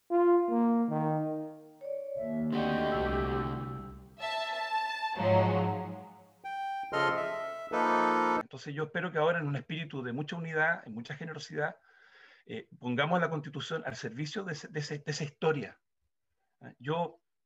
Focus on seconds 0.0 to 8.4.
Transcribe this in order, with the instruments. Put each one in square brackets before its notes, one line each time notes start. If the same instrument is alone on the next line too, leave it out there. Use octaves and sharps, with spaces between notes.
[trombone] F4
A#3
D#3
[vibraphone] C#5 D5
[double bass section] D#2 [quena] E5
[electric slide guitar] D3 A3 F#4 [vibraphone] C4 D5 D#5 [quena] G4
[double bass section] C2 [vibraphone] E6
[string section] E5 A5
A5
G#2 F3 F#3 G#3
[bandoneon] G5
C#3 F3 A4 D#5 C6 F6
E5
F3 A#3 D#4 A4 B4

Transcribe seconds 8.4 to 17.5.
Entonces yo espero que ahora en un espíritu de mucha unidad, en mucha generosidad, eh, pongamos la constitución al servicio de, esa historia. ¿ah? Yo